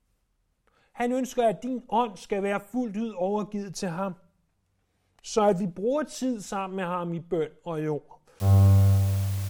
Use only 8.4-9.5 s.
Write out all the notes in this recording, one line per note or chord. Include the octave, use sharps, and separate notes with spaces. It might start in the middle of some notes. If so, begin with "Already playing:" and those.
Already playing: G2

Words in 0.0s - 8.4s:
Han ønsker, at din ånd skal være fuldt ud overgivet til ham, så at vi bruger tid sammen med ham i bøn og i ord.